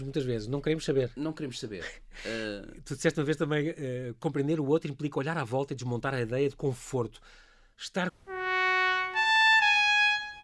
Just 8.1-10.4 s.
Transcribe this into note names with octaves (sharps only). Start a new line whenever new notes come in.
F#4
A5
G#5